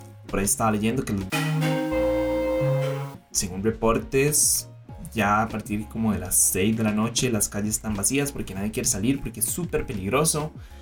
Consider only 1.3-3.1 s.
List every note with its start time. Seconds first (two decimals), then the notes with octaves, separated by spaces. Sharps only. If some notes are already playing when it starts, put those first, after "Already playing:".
1.33 D#3 C#4
1.61 C4 D#4
1.92 A#1 C5
2.61 C#3
2.82 A4